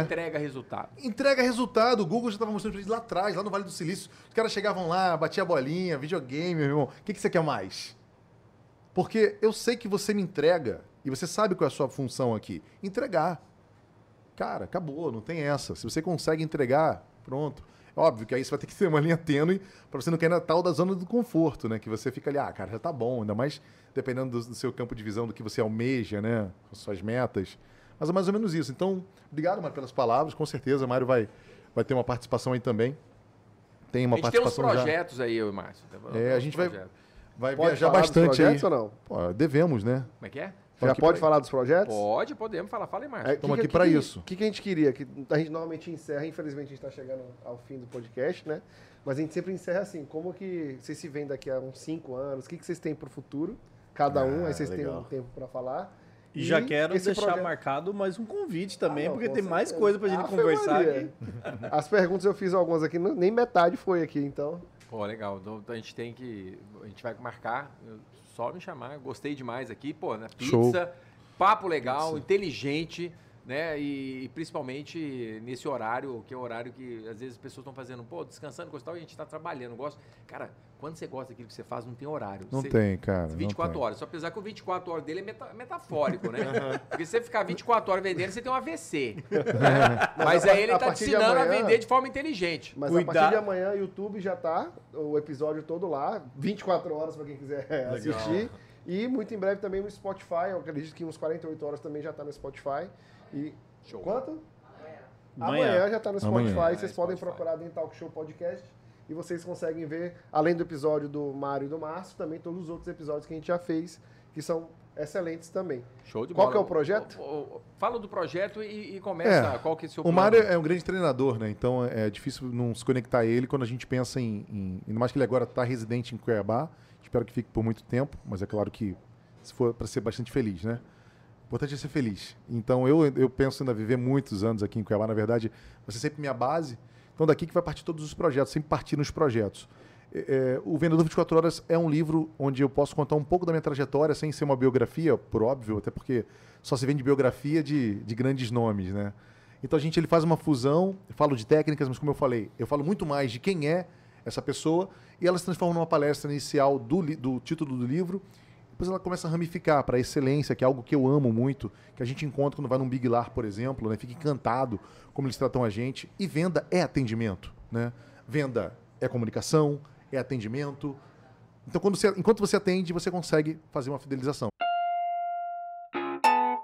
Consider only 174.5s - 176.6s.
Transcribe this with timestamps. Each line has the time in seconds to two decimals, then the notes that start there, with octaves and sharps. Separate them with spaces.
174.61 F5
175.95 C#3 F4 G#5
176.24 G#3 B3 A5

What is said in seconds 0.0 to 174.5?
entrega resultado. Entrega resultado. O Google já estava mostrando pra eles lá atrás, lá no Vale do Silício. Os caras chegavam lá, batia a bolinha, videogame, meu irmão. O que, que você quer mais? Porque eu sei que você me entrega, e você sabe qual é a sua função aqui. Entregar. cara, acabou, não tem essa. Se você consegue entregar, pronto. Óbvio que aí você vai ter que ter uma linha tênue para você não cair na tal da zona do conforto, né? Que você fica ali, ah, cara, já tá bom, ainda mais dependendo do, do seu campo de visão, do que você almeja, né? Suas metas. Mas é mais ou menos isso. Então, obrigado, Mário, pelas palavras. Com certeza, Mário vai, vai ter uma participação aí também. Tem uma a gente tem uns participação já. projetos aí, eu e Márcio. É, a gente vai, vai Pode viajar falar dos bastante aí. projetos ou não? Pô, devemos, né? Como é que é? Tô Já pode pra- falar dos projetos? Pode, podemos falar. Fala aí, Márcio. É, Estamos que- aqui que- isso. O que, que a gente queria? Que a gente normalmente encerra, infelizmente a gente está chegando ao fim do podcast, né? Mas a gente sempre encerra assim, como que vocês se veem daqui a uns 5 anos, o que, que vocês têm para o futuro, cada um, Ah, aí vocês têm legal. um tempo para falar. E já quero deixar projeto- marcado mais um convite também, Ah, não, porque tem mais certeza. coisa pra gente Ave conversar aqui. As perguntas eu fiz algumas aqui, nem metade foi aqui, então. Pô, legal. Então a gente tem que. A gente vai marcar. eu- Só me chamar. Gostei demais aqui. Pô, na pizza. Show. Papo legal, inteligente, né? E, e principalmente nesse horário, que é o horário que às vezes as pessoas estão fazendo, pô, descansando, coisa e tal, e a gente está trabalhando. Gosto. Cara, quando você gosta daquilo que você faz, não tem horário. Não Você- tem, cara. não 24 tem. horas. Só apesar que o 24 horas dele é meta- metafórico, né? Porque se você ficar 24 horas vendendo, você tem um AVC. né? Mas, Mas a aí ele par- a tá te ensinando a amanhã- vender de forma inteligente. Mas a Cuidar- partir de amanhã, o YouTube já tá, o episódio todo lá, 24 horas para quem quiser assistir. E muito em breve também no Spotify, eu acredito que uns 48 horas também já tá no Spotify. E Show. quanto? Amanhã. Amanhã já tá no Spotify, Amanhã. vocês É, podem Spotify. procurar dentro Talk Show Podcast e vocês conseguem ver, além do episódio do Mário e do Márcio, também todos os outros episódios que a gente já fez, que são excelentes também. Show de Qual bola. que é o projeto? Fala do projeto e, e começa. É, qual que é o seu O Mário é um grande treinador, né? Então é difícil não se conectar a ele quando a gente pensa em. em ainda mais que ele agora está residente em Cuiabá. Espero que fique por muito tempo, mas é claro que se for para ser bastante feliz, né? Importante é ser feliz. Então eu, eu penso ainda viver muitos anos aqui em Cuiabá. Na verdade, ser sempre minha base. Então daqui que vai partir todos os projetos, sempre partir nos projetos. É, é, o Vendedor 24 Horas é um livro onde eu posso contar um pouco da minha trajetória, sem ser uma biografia, por óbvio, até porque só se vende biografia de, de grandes nomes, né? Então a gente ele faz uma fusão, eu falo de técnicas, mas como eu falei, eu falo muito mais de quem é essa pessoa e ela se transforma numa palestra inicial do, do título do livro. Depois ela começa a ramificar para excelência, que é algo que eu amo muito, que a gente encontra quando vai num Big Lar, por exemplo, né? Fica encantado como eles tratam a gente. E venda é atendimento, né? Venda é comunicação, é atendimento. Então, quando você- enquanto você atende, você consegue fazer uma fidelização.